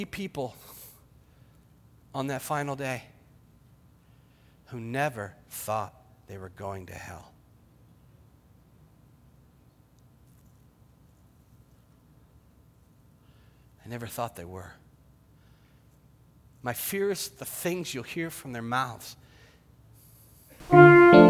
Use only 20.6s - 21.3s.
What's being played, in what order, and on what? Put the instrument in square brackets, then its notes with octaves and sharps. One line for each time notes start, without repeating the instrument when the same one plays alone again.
[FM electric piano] D3 [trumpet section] F4
[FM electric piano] F3 A3 D4